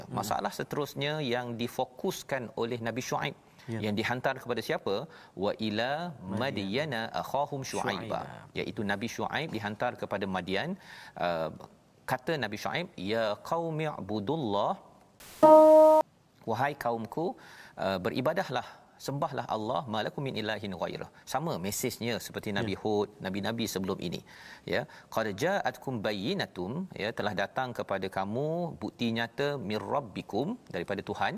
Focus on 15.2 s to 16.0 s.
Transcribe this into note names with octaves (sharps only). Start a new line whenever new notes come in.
D#4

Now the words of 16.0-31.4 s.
wahai kaumku uh, beribadahlah sembahlah Allah malakum min ilahin ghairah. Sama mesejnya seperti nabi hud nabi-nabi sebelum ini. Ya. Qad ja'atkum bayyinatum ya telah datang kepada kamu bukti nyata mir rabbikum daripada Tuhan.